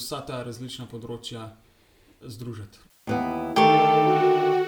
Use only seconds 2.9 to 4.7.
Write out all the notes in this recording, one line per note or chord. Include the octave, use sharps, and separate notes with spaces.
D#2 E3 B3
D3 D#3 A3 G4 A4 A#4 C#6
F#4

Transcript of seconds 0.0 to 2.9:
vsa ta različna področja združiti?